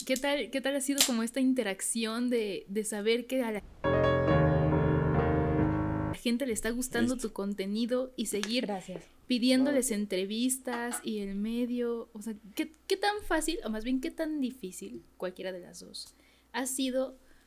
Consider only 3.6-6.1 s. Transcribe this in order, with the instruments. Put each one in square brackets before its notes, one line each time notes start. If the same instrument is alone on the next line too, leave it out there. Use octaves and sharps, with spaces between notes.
[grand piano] F1 C#5
D#5
C#5
D#2 D#3 C#5
F1
D#2 D#3
G#1